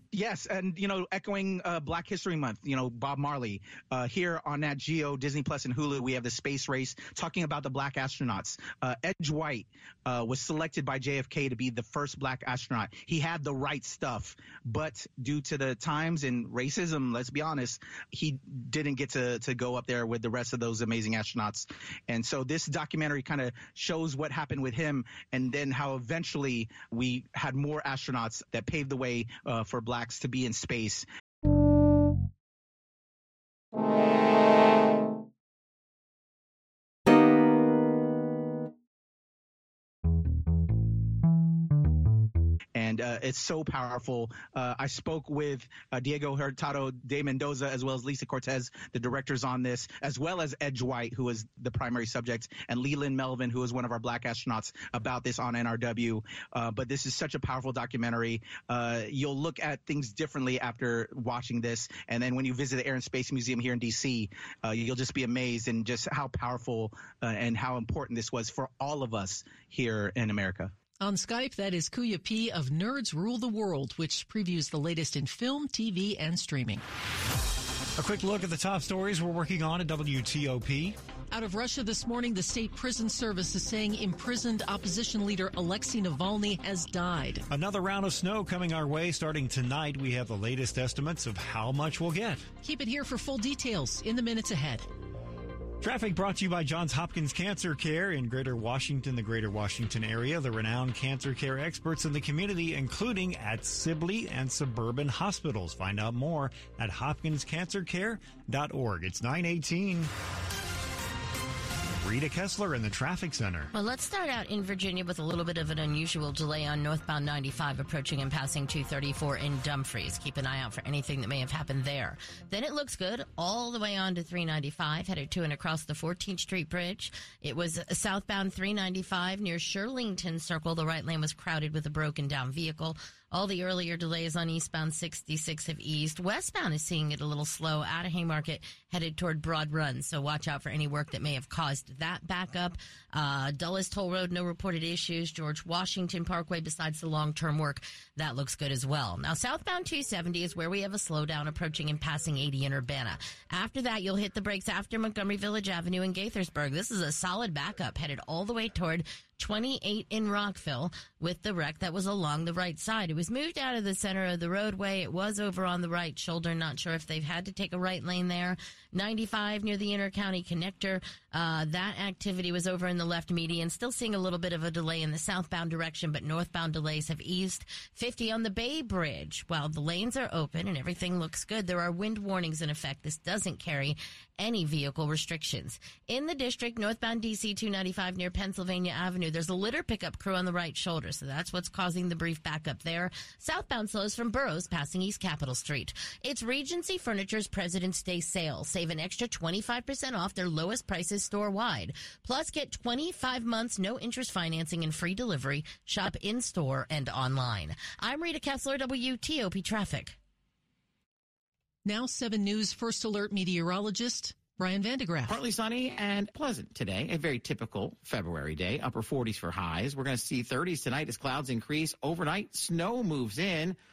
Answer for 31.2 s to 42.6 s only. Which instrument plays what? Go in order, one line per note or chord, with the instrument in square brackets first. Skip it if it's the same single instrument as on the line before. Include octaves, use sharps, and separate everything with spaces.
[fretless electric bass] F#1 [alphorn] D4
[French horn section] C3 D#3 G#3 A3
[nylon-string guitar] D#3 A#3 B3 G4 A#4 D#5
[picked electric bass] E2
D#1
E2
A1
E3
D3
D#2
A2
E2